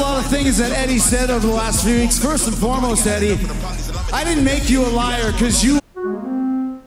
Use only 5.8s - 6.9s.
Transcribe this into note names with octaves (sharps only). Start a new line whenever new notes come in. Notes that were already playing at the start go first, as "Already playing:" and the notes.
F#4
G#3
A#3
C4